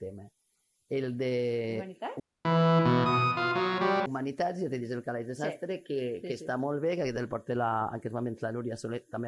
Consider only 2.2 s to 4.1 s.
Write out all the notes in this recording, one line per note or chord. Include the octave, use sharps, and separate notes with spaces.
E3
B2
D#6
F4
F#3
G3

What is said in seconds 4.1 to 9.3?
Humanitats, ja t'he dit el calaix de sastre, que, Sí, que sí. està molt bé, que aquest el porta la, en aquests moments la Núria Soler, també